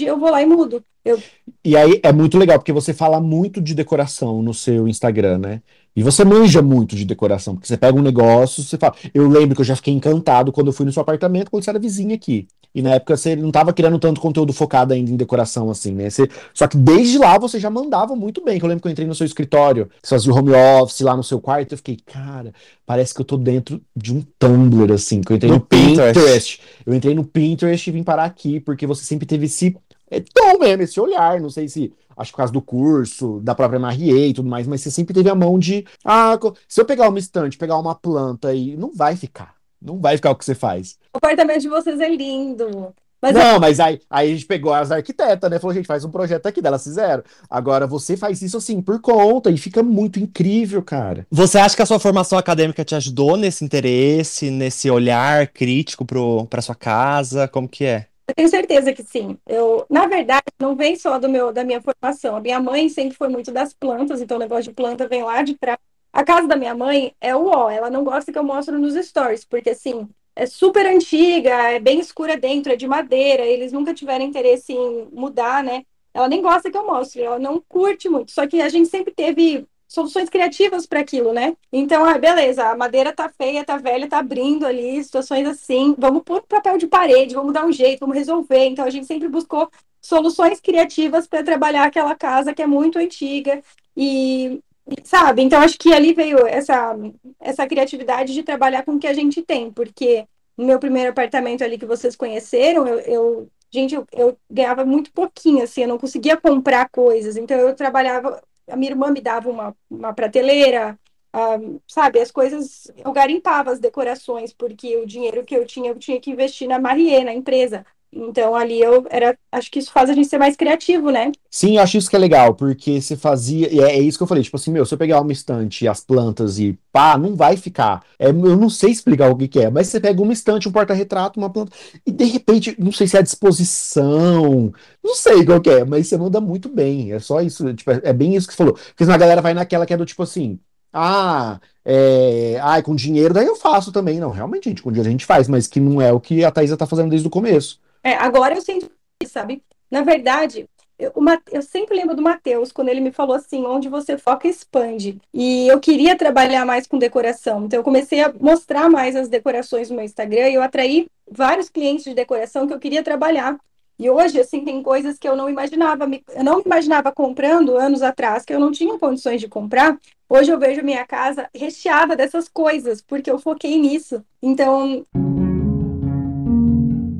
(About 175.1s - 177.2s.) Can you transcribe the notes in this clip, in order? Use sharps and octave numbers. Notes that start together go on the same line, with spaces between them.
C#3 F#3
F3
D#2 F#3
C#3 G#3
F2
C#3
C#3
D#2 A#3
C#3
F2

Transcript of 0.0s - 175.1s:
eu vou lá e mudo. Eu, E aí é muito legal, porque você fala muito de decoração no seu Instagram, né? E você manja muito de decoração, porque você pega um negócio, você fala. Eu lembro que eu já fiquei encantado quando eu fui no seu apartamento, quando você era vizinha aqui. E na época você não estava criando tanto conteúdo focado ainda em decoração, assim, né? Você- só que desde lá você já mandava muito bem. Que eu lembro que eu entrei no seu escritório, você fazia home office lá no seu quarto, eu fiquei, cara, parece que eu tô dentro de um Tumblr, assim, que eu entrei no, No Pinterest. Pinterest. Eu entrei no Pinterest e vim parar aqui, porque você sempre teve esse é tão mesmo esse olhar, não sei se acho que por causa do curso, da própria Marie e tudo mais, mas você sempre teve a mão de ah, se eu pegar uma estante, pegar uma planta e não vai ficar. Não vai ficar o que você faz. o apartamento de vocês é lindo. Mas não, mas aí, aí a gente pegou as arquitetas, né? Falou, gente, faz um projeto aqui, delas fizeram. Agora você faz isso assim por conta e fica muito incrível, cara. Você acha que a sua formação acadêmica te ajudou nesse interesse, nesse olhar crítico pro, pra sua casa? Como que é? Eu tenho certeza que sim. Eu, na verdade, não vem só do meu, da minha formação. A minha mãe sempre foi muito das plantas, então o negócio de planta vem lá de trás. A casa da minha mãe é o ó, ela não gosta que eu mostre nos stories, porque assim, é super antiga, é bem escura dentro, é de madeira, eles nunca tiveram interesse em mudar, né? Ela nem gosta que eu mostre, ela não curte muito. Só que a gente sempre teve soluções criativas para aquilo, né? Então, ah, beleza, a madeira tá feia, tá velha, tá abrindo ali, situações assim, vamos pôr papel de parede, vamos dar um jeito, vamos resolver. Então, a gente sempre buscou soluções criativas para trabalhar aquela casa que é muito antiga e sabe? Então, acho que ali veio essa essa criatividade de trabalhar com o que a gente tem, porque no meu primeiro apartamento ali que vocês conheceram, eu, eu gente, eu, eu ganhava muito pouquinho, assim, eu não conseguia comprar coisas. Então eu trabalhava, a minha irmã me dava uma, uma prateleira, uh, sabe, as coisas, eu garimpava as decorações, porque o dinheiro que eu tinha, eu tinha que investir na Marie, na empresa. Então ali eu era, acho que isso faz a gente ser mais criativo, né? Sim, eu acho isso que é legal, porque você fazia, e é, é isso que eu falei, tipo assim, meu, se eu pegar uma estante, as plantas e pá, não vai ficar. É, eu não sei explicar o que, que é, mas você pega uma estante, um porta-retrato, uma planta, e de repente, não sei se é a disposição, não sei qual que é, mas você manda muito bem. É só isso, tipo, é, é bem isso que você falou. Porque senão a galera vai naquela que é do tipo assim, ah, é, com dinheiro daí eu faço também. Não, realmente, gente, com dinheiro a gente faz, mas que não é o que a Thaisa tá fazendo desde o começo. É, agora eu sinto, sabe? Na verdade, eu, eu sempre lembro do Matheus, quando ele me falou assim, onde você foca, expande. E eu queria trabalhar mais com decoração. Então eu comecei a mostrar mais as decorações no meu Instagram e eu atraí vários clientes de decoração que eu queria trabalhar. E hoje, assim, tem coisas que eu não imaginava, eu não imaginava comprando anos atrás, que eu não tinha condições de comprar. Hoje eu vejo minha casa recheada dessas coisas, porque eu foquei nisso. Então,